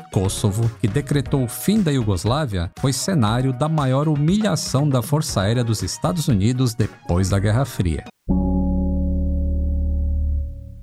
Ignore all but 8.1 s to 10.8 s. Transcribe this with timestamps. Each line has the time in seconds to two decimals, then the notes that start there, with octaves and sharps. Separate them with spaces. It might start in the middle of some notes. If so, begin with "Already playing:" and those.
8.28 D1 F#3 C#4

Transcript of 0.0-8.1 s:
Kosovo, que decretou o fim da Iugoslávia, foi cenário da maior humilhação da Força Aérea dos Estados Unidos depois da Guerra Fria.